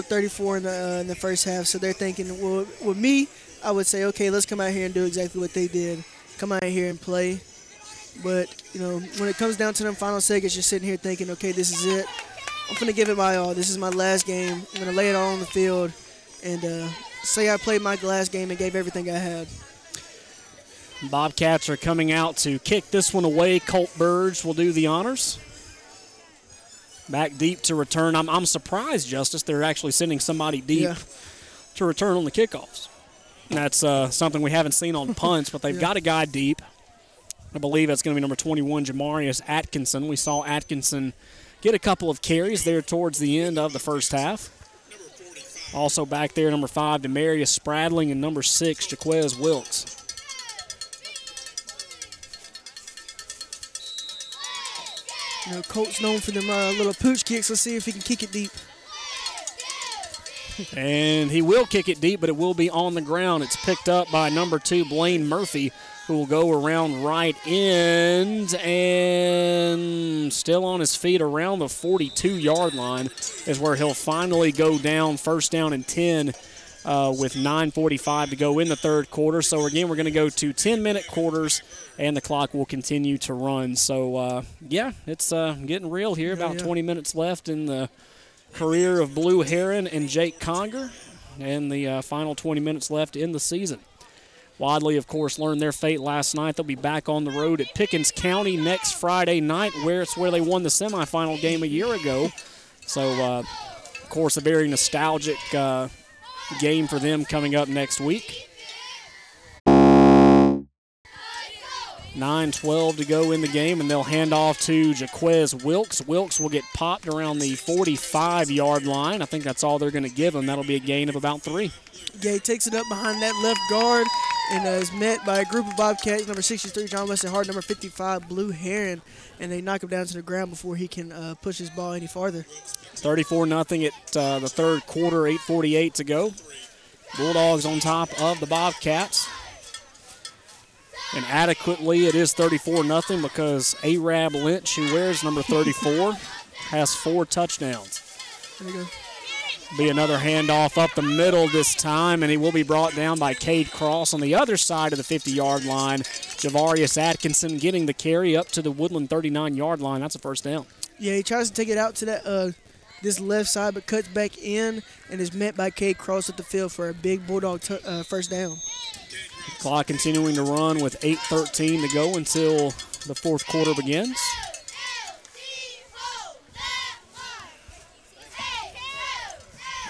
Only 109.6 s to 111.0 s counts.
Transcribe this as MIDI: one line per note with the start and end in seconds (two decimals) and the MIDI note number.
109.67 110.56 37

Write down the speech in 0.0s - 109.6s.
up 34 in the uh, in the first half. So they're thinking, well, with me, I would say, okay, let's come out here and do exactly what they did. Come out here and play. But you know, when it comes down to them final seconds, you're sitting here thinking, okay, this is it. I'm gonna give it my all. This is my last game. I'm gonna lay it all on the field and uh, say I played my last game and gave everything I had. Bobcats are coming out to kick this one away. Colt Burge will do the honors. Back deep to return. I'm, I'm surprised, Justice, they're actually sending somebody deep Yeah. to return on the kickoffs. That's uh, something we haven't seen on punts, but they've Yeah. got a guy deep. I believe that's going to be number 21, Jamarius Atkinson. We saw Atkinson get a couple of carries there towards the end of the first half. Also back there, number five, Demarius Spradling, and number six, Jaquez Wilkes. You know, Colt's known for them uh, little pooch kicks. Let's see if he can kick it deep. And he will kick it deep, but it will be on the ground. It's picked up by number two, Blaine Murphy, who will go around right end and still on his feet around the 42 yard line is where he'll finally go down, first down and 10 uh, with 9.45 to go in the third quarter. So, again, we're going to go to 10 minute quarters and the clock will continue to run. So, uh, yeah, it's uh, getting real here. About yeah. 20 minutes left in the career of Blue Heron and Jake Conger, and the uh, final 20 minutes left in the season. Wadley, of course, learned their fate last night. They'll be back on the road at Pickens County next Friday night, where it's where they won the semifinal game a year ago. So, uh, of course, a very nostalgic uh, game for them coming up next week.